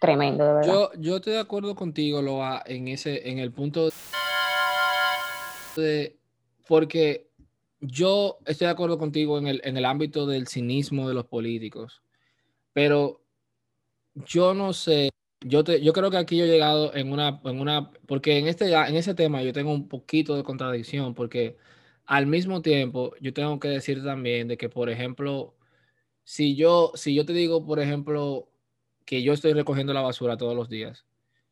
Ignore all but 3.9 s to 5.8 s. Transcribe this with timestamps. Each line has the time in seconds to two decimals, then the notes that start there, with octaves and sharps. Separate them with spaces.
4.13 D5 F#5 B5 C6 F6 G#6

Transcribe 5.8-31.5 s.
de, porque yo estoy de acuerdo contigo en el, en el ámbito del cinismo de los políticos, pero yo no sé, yo, te, yo creo que aquí yo he llegado en una, en una, porque en este, en ese tema yo tengo un poquito de contradicción, porque al mismo tiempo yo tengo que decir también de que, por ejemplo, si yo, si yo te digo, por ejemplo, que yo estoy recogiendo la basura todos los días,